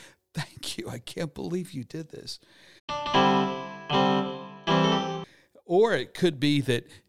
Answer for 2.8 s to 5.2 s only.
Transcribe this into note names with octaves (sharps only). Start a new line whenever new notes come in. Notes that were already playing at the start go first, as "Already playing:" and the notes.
D4
D4
D3 G3 C4 E4
D3 G3 C4
E3 G3 C4 E4
A4
G4